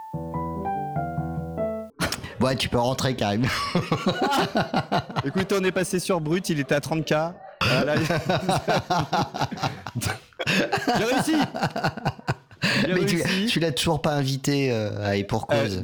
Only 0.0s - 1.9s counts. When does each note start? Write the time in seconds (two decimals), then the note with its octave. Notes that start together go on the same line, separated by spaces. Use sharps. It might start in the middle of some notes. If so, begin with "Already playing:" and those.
Already playing: A5
0.13 E2
0.34 E2 B5
0.55 G3
0.65 G5
0.75 D3
0.95 E2 F5
1.17 E2
1.37 E2
1.57 A3 E5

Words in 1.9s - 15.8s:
Ouais, tu peux rentrer, Karim. Écoute, on est passé sur Brut, il était à 30K. Voilà. J'ai réussi. Mais tu, l'as toujours pas invité euh, à Et pour Euh, cause.